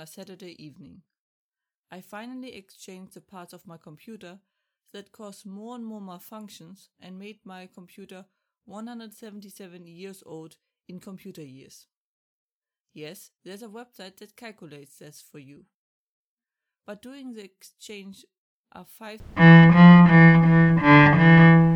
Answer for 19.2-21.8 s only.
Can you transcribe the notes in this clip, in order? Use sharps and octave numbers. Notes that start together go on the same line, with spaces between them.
E3
F3
E3
E3
D3
E3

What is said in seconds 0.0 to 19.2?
a Saturday evening. I finally exchanged the parts of my computer that caused more and more malfunctions and made my computer 177 years old in computer years. Yes, there's a website that calculates this for you. But doing the exchange, a 5